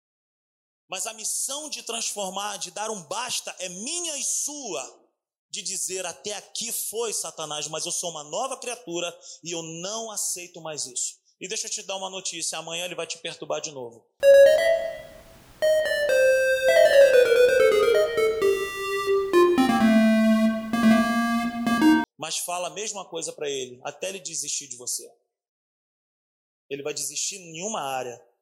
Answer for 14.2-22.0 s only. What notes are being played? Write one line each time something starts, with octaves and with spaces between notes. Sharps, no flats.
C#5
C#5
D#5
E5
D#5
D5
C5
E5
D#5
D5
C#5
C5
B4
A#4
B4
C5
A4
G#4
A#4
D#5
A4
G4
F4
C4
A#3
A3
A#3
A3
A#3
A#3
D#4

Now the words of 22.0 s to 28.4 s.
Mas fala a mesma coisa para ele, até ele desistir de você. Ele vai desistir em uma área,